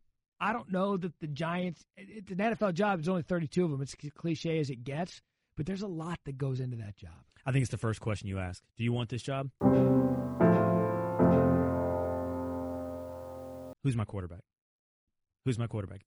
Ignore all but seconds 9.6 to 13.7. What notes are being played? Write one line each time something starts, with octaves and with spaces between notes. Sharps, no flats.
E2 C3 G3 C4
A2 F3 A3 E4
F2 C3 F3 A3 C4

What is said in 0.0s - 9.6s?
I don't know that the Giants, it's an NFL job, there's only 32 of them. It's cliche as it gets, but there's a lot that goes into that job. I think it's the first question you ask. Do you want this job?